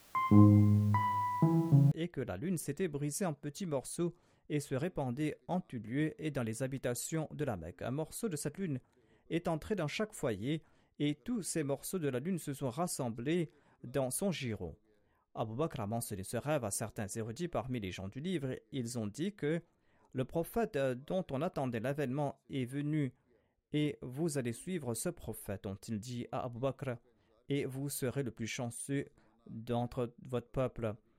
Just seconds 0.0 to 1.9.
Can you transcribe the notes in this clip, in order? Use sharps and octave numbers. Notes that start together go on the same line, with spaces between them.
C6
G#2
B5
E3
C#3